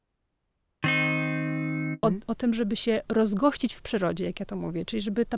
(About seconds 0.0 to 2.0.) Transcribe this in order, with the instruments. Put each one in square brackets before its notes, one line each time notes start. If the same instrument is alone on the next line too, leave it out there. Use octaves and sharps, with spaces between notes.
[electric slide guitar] D#3 C4 D#4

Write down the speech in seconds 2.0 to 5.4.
o, o tym, żeby się rozgościć w przyrodzie, jak ja to mówię, czyli żeby ta